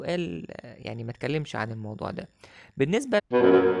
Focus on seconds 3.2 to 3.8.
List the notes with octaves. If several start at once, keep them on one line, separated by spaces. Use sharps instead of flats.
B2
F#2
F#2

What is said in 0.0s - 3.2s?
وقال يعني ما اتكلمش عن الموضوع ده. بالنسبة